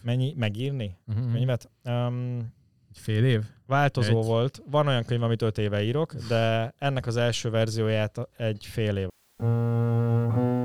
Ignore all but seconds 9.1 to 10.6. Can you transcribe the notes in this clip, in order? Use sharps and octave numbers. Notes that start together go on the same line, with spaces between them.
A#2
B2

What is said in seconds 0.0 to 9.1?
mennyi megírni Uh-huh. könyvet. Um, Egy fél év? változó Egy. volt. Van olyan könyv, amit öt éve írok, de ennek az első verzióját egy fél év